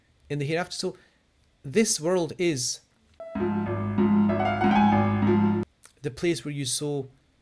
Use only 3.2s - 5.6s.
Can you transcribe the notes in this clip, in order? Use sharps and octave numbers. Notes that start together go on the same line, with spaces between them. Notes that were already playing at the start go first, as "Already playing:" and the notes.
Already playing: E5
G#2 F3
G#1
G#2 F3
G#1 E5
F#5
F5
G#2 F3 F#5
G5
G#5
G#1
G#2 F3